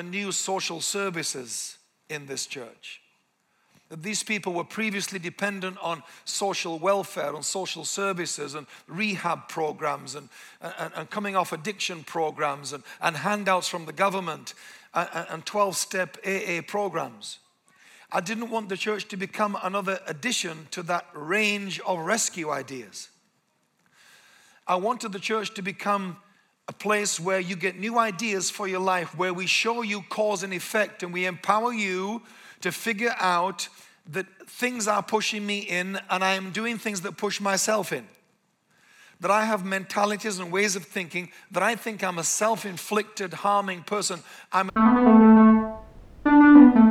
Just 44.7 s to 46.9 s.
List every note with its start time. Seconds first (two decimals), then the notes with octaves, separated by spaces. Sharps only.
44.76 A3
44.86 B3
44.96 B3
45.06 A3
45.20 A3
45.36 A3
46.25 D4
46.40 D4
46.55 B3
46.75 A3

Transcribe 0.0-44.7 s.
new social services in this church. That these people were previously dependent on social welfare, on social services, and rehab programs, and, and, and coming off addiction programs, and, and handouts from the government, and 12 step AA programs. I didn't want the church to become another addition to that range of rescue ideas. I wanted the church to become a place where you get new ideas for your life, where we show you cause and effect and we empower you to figure out that things are pushing me in and I am doing things that push myself in. That I have mentalities and ways of thinking that I think I'm a self inflicted harming person, I'm